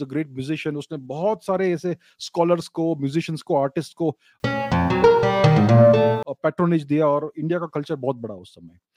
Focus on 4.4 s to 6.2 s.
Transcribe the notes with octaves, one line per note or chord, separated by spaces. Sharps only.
C#4
F2
F#3
A#4
G3
D#3
G#2
A#2
A3